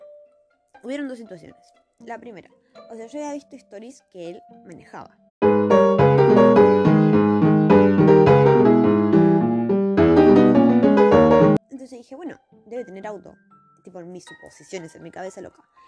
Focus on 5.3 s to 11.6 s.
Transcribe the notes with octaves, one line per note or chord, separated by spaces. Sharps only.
G#2 G#4 B4
G3 A#4 C#5
C#2 G#4 B4
G4 A#4
B2 G#3
A#4 C#5
G2 G#4 B4
D#3 G#3
G#2
D#3 G#3
G2 G#4 B4
D#3 G3
G4 A#4
C#2 G#4 B4
G4 A#4
B2 G#3
E4 G#4
G#2
E3 G3
A#2
G3
E2 E4 G#4
D#4 G4
B2 G3
B3 D#4
A#2 C#4
B3
G#3 C#4
G#4 B4
D#2 A#4 C#5
A#4 C#5
D#3 G#3